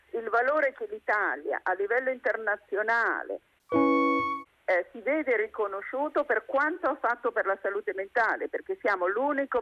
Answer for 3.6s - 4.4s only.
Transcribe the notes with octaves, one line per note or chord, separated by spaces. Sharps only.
C#4 E4 B4 C#6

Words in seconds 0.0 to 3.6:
il valore che l'Italia a livello internazionale